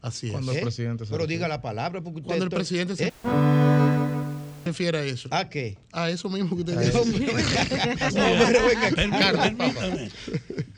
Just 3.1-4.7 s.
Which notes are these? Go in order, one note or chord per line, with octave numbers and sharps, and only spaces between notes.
D3 B3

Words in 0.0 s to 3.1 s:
Así es. Cuando el presidente se Pero refiere. diga la palabra, porque usted Cuando el presidente se ¿Eh?